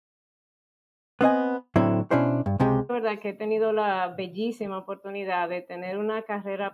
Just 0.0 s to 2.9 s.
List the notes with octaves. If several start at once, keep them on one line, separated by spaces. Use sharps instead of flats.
B3 C4 D#5 G#5
A2 D3 F#3 C4 E4
B2 C#4 D4 E4 C5
G2
C#2 C3 G#3 G4